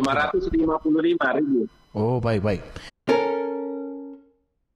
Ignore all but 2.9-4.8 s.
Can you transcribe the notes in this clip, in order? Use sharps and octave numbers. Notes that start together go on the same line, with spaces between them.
C#4 A4 A#4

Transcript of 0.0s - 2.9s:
555 ribu. Oh baik baik.